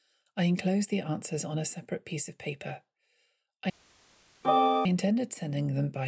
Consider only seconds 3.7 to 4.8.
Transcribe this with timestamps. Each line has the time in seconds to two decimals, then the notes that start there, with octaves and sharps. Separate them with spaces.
4.45 C4 A4 D#5 D6